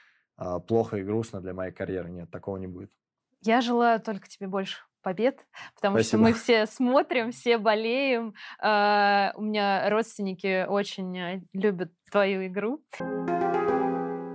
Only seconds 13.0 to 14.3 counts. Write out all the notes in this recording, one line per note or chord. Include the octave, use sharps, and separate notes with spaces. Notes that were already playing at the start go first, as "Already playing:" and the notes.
Already playing: F3 G#3 C4 G#4 C5
F4
G4
G#4
F3 G#3 C4 G4 B4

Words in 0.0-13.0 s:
а, плохо и грустно для моей карьеры. Нет, такого не будет. Я желаю только тебе больше побед, потому Спасибо. что мы все смотрим, все болеем. Uh, у меня родственники очень э, любят твою игру,